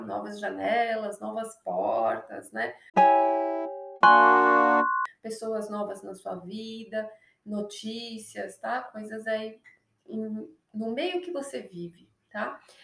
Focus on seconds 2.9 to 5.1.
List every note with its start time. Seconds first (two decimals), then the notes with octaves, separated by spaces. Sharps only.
2.96 E4 G4 C#5 G#5
4.03 A#3 D4 F#4 G#5 C6 C#6 F#6